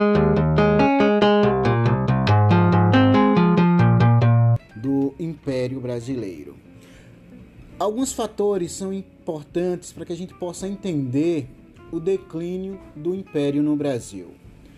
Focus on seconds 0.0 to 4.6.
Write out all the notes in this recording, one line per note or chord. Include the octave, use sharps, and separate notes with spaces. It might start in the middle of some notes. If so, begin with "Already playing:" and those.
Already playing: G#3
D#2
D#2
G#3
C#4
G#3
G#3
C2
A#2
C2
C2
G#2
F3
G#2
C4
G#3
F3
F3
A#2
A#2
A#2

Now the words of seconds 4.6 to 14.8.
do Império Brasileiro. Alguns fatores são importantes para que a gente possa entender o declínio do império no Brasil.